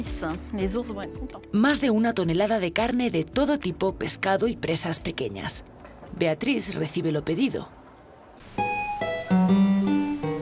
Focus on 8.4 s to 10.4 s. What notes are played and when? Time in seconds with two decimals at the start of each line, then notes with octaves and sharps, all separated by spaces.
8.58 G#5
9.01 E5
9.30 F#3
9.49 G3
9.87 D4
10.23 D#3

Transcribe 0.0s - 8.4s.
Más de una tonelada de carne de todo tipo, pescado y presas pequeñas. Beatriz recibe lo pedido.